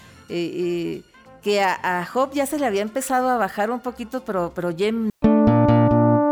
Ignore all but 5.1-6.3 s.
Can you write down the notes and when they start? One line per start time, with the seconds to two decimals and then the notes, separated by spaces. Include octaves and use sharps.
5.24 A3 D4
5.47 A#2
5.68 A#2
5.91 A#2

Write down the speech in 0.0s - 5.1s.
eh, que a, Job ya se le había empezado a bajar un poquito, pero, pero Jem